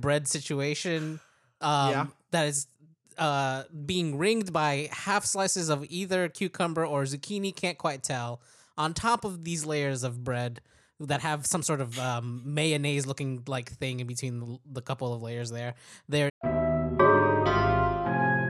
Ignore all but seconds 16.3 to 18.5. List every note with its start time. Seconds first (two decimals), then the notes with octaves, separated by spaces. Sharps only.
16.43 D#2 B2 E5
16.99 G#2 D3 G3 D#4 F#4 G#4 C#5
17.45 G#1 F4 G4 E5
18.05 A2 C3 F3 G#5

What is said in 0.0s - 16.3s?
bread situation. Um, Yeah. That is uh, being ringed by half slices of either cucumber or zucchini. Can't quite tell. On top of these layers of bread that have some sort of um, mayonnaise-looking like thing in between the, the couple of layers there, there